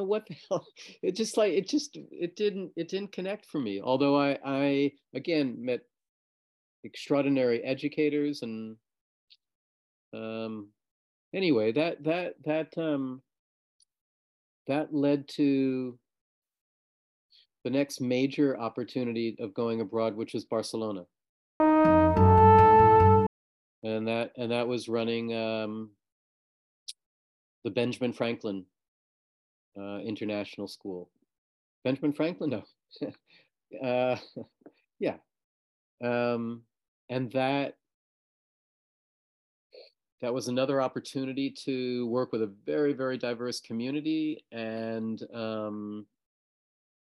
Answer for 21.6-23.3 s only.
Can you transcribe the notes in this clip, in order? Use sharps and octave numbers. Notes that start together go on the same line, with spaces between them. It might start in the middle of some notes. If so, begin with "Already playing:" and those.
Already playing: D#4
F2
F#2 A4
G2
G#2
A2
G2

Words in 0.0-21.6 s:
what the hell. It just like it just it didn't it didn't connect for me. Although I I again met extraordinary educators and um anyway that that that um that led to the next major opportunity of going abroad, which was Barcelona,